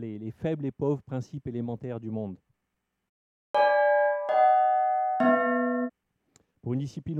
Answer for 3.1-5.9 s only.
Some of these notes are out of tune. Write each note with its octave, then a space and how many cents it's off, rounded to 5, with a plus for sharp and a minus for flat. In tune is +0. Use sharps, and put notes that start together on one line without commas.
D5 -5 G#5 +0 B5 +0
D#5 +0 F#5 +20
B3 +0 E5 -10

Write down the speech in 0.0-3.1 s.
les faibles et pauvres principes élémentaires du monde.